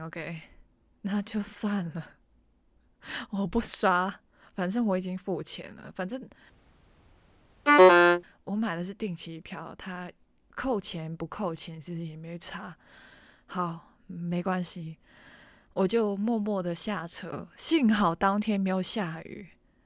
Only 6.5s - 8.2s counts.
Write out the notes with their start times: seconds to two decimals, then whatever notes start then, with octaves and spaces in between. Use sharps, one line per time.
7.68 D4
7.79 F#3
7.89 F3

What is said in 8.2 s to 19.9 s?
我买的是定期票，它扣钱不扣钱其实也没差，好，没关系。我就默默的下车，幸好当天没有下雨，